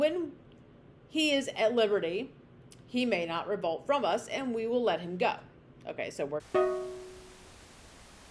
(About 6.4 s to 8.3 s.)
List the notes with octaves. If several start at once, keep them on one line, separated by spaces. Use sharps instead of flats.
F#4 D#5 E5